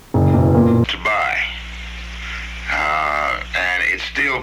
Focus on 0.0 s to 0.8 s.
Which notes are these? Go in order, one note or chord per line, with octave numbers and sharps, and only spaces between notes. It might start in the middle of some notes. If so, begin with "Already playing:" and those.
F#1
E2 B2
A#2